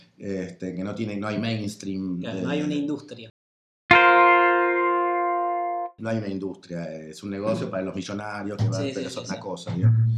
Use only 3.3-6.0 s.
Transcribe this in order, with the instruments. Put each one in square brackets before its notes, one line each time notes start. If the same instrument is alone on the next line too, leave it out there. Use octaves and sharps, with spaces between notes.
[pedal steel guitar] F4 A#4 C5